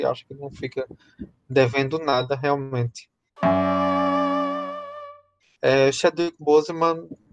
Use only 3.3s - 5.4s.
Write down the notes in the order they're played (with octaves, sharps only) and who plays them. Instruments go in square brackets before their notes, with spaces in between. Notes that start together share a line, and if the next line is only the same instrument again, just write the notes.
[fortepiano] F#2 [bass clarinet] C#4 [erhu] D5 [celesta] E5 G#5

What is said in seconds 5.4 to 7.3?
É, Chadwick Boseman,